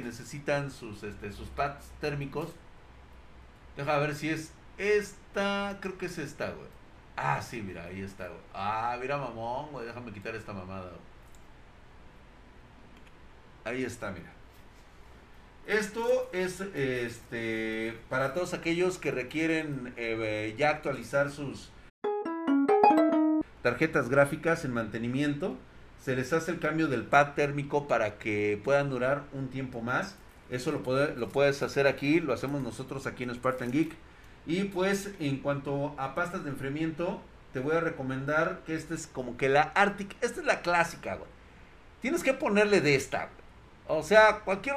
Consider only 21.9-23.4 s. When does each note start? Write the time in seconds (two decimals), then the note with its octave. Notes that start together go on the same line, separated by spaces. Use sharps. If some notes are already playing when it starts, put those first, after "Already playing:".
22.04 G#4
22.25 E4
22.47 C#4
22.68 G#4 G5
22.83 G#5
22.90 D#4
22.97 E5
23.12 D#4